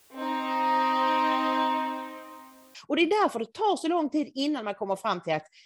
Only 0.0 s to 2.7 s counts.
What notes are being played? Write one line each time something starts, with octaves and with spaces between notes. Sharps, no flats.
C4 D#4